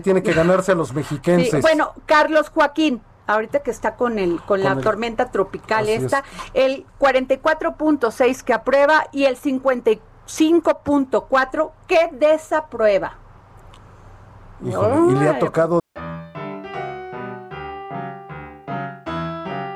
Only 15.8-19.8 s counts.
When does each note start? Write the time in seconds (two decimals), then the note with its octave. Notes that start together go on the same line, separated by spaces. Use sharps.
15.96 E2 D5
16.35 D3 G3 E5
16.64 G4
16.74 C#2 F#4
17.12 B2 G3
17.51 D2 G4
17.90 C#3 F#3
18.29 D2
18.68 C#3 F#3
19.06 E2 E4
19.45 C#3 F#3 G4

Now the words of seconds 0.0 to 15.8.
tiene que ganarse a los mexiquenses. Bueno, Carlos Joaquín, ahorita que está con el con, la tormenta tropical esta, el 44.6 que aprueba y el 55.4 que desaprueba. y le ha tocado